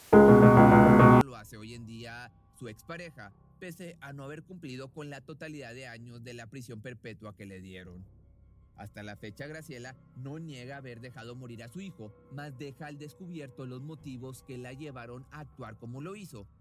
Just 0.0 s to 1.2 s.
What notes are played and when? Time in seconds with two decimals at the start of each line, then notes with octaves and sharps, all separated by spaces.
0.13 C#2 G#3
0.28 B2
0.42 B2
0.57 C#2
0.72 C#2
0.86 B2
0.99 B2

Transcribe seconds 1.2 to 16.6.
lo hace hoy en día su expareja, pese a no haber cumplido con la totalidad de años de la prisión perpetua que le dieron. Hasta la fecha, Graciela no niega haber dejado morir a su hijo, mas deja al descubierto los motivos que la llevaron a actuar como lo hizo,